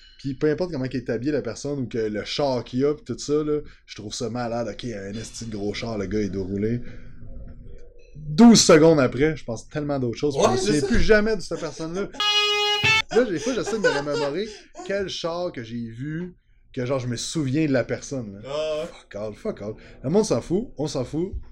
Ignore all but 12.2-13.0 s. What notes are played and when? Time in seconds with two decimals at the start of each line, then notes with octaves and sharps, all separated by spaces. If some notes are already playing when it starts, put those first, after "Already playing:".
Already playing: G#4
12.85 A4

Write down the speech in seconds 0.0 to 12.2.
puis peu importe comment est habillé, la personne, ou que le char qu'il a, pis tout ça, là, je trouve ça malade. OK, un esti de gros char, le gars, il doit rouler. 12 secondes après, je pense tellement d'autres choses. Ouais, je souviens ça. plus jamais de cette personne-là.